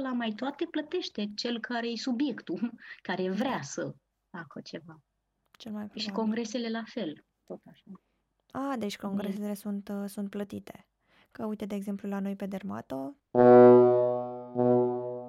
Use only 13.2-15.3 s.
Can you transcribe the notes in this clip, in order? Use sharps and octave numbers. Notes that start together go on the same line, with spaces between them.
B2
B2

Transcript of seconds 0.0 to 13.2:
la mai toate plătește cel care e subiectul, care vrea să facă ceva. Cel mai probabil. Și congresele la fel, tot așa. A, deci congresele mm. sunt, uh, sunt plătite. Că uite, de exemplu, la noi pe Dermato,